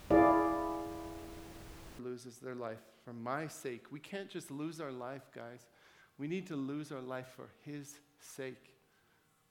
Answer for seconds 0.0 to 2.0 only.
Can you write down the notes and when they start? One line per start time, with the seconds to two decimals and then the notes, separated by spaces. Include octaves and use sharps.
0.10 E4 G#4 D5 F5